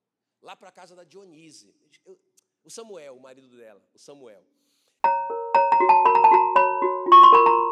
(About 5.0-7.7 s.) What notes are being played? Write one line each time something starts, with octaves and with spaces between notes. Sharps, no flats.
C#5 A#5
A#4
C#5 A#5
A#5
F#4
A5
A#4 B5
A#5
A5
F#4 A#5
C#5 B5
F#4
F4
C#6
C6
A#4 B5
A#5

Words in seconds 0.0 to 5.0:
lá para a casa da Dionise. Eu, o Samuel, o marido dela, o Samuel.